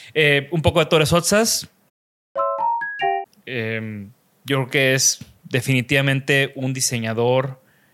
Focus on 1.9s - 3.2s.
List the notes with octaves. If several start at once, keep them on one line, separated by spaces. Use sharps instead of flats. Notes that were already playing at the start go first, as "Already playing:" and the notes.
C#5 E5 C6 E6
A5 A#5
G#6
G4 F5 G5 A#6 D7 F7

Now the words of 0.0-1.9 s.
eh, un poco de Ettore Sotzas.